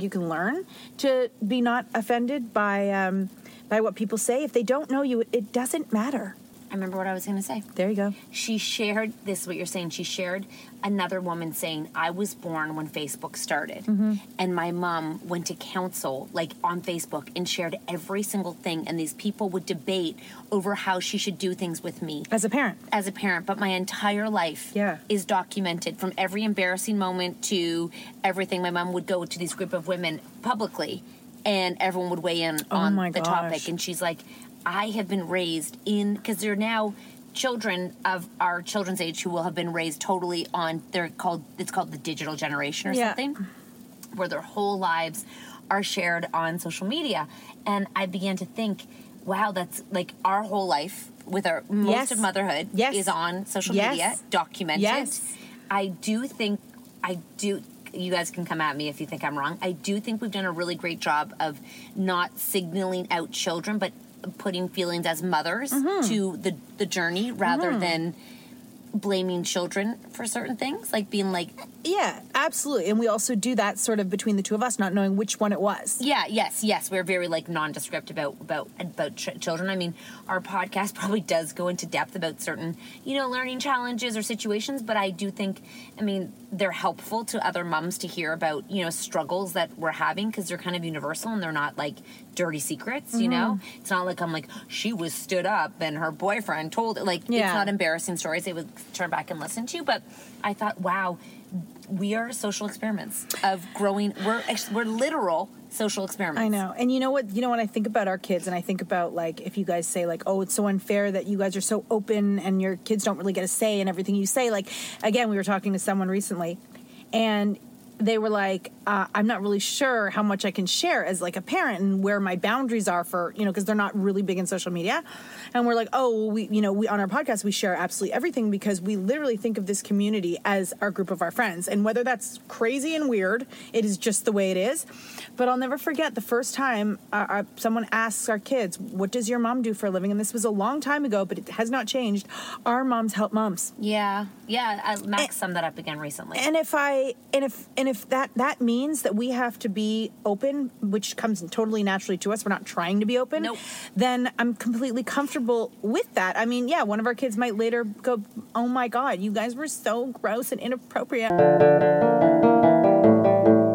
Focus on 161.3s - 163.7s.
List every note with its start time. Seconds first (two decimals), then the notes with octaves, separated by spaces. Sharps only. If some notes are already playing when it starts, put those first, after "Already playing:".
Already playing: F3
161.38 D3
161.60 D3
161.81 D3
162.01 A#3
162.21 E3
162.43 A#3
162.63 E3
162.84 G3
163.04 A2
163.24 G3
163.46 A2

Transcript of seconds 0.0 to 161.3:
you can learn to be not offended by um, by what people say. If they don't know you, it doesn't matter. I remember what I was going to say. There you go. She shared this. Is what you're saying? She shared another woman saying, "I was born when Facebook started, Mhm. and my mom went to council, like on Facebook, and shared every single thing. And these people would debate over how she should do things with me as a parent. As a parent, but my entire life Yeah. is documented from every embarrassing moment to everything. My mom would go to these group of women publicly, and everyone would weigh in Oh on the gosh. topic. And she's like, I have been raised in because they're now children of our children's age who will have been raised totally on they're called it's called the digital generation or Yeah. something where their whole lives are shared on social media and i began to think wow that's like our whole life with our most Yes. of motherhood Yes. is on social Yes. media documented Yes. i do think i do you guys can come at me if you think i'm wrong i do think we've done a really great job of not signaling out children but putting feelings as mothers Mhm. to the the journey rather Mhm. than blaming children for certain things like being like Yeah, absolutely. And we also do that sort of between the two of us, not knowing which one it was. Yeah, yes, yes. We're very like nondescript about about about ch- children. I mean, our podcast probably does go into depth about certain, you know, learning challenges or situations, but I do think I mean, they're helpful to other mums to hear about, you know, struggles that we're having because they're kind of universal and they're not like dirty secrets, you know? Mm-hmm. It's not like I'm like she was stood up and her boyfriend told it like Yeah. it's not embarrassing stories they would turn back and listen to, but I thought, wow, we are social experiments of growing we're we're literal social experiments. I know. And you know what? You know when I think about our kids and I think about like if you guys say like, "Oh, it's so unfair that you guys are so open and your kids don't really get a say in everything you say." Like again, we were talking to someone recently and they were like, uh, "I'm not really sure how much I can share as like a parent and where my boundaries are for you know because they're not really big in social media." And we're like, "Oh, well, we you know we on our podcast we share absolutely everything because we literally think of this community as our group of our friends, and whether that's crazy and weird, it is just the way it is." But I'll never forget the first time uh, uh, someone asks our kids, "What does your mom do for a living?" And this was a long time ago, but it has not changed. Our moms help moms. Yeah, yeah. Max summed that up again recently. And if I and if and if that that means that we have to be open, which comes totally naturally to us, we're not trying to be open. Nope. Then I'm completely comfortable with that. I mean, yeah, one of our kids might later go, "Oh my god, you guys were so gross and inappropriate